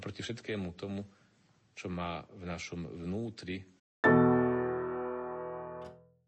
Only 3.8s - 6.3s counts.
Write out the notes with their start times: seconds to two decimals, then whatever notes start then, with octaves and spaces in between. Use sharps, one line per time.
4.04 E2 B2 A4 A6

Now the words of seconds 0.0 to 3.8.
proti všetkému tomu, čo má v našom vnútri